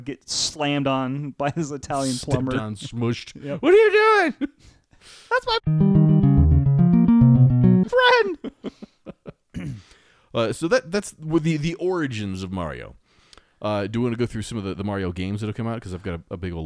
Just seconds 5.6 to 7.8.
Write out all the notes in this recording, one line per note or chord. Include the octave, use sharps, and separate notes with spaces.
D#3
G3
D#3
G3
C#3
D#2
C#3
C#3
F3
A#3
A#3
C3
B2
B2
F#3